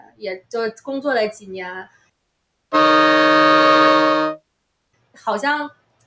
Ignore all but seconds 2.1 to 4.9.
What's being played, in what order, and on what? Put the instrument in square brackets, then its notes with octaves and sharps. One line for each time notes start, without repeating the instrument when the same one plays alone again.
[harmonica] D#3 C#5 D#5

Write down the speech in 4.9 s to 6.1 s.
好像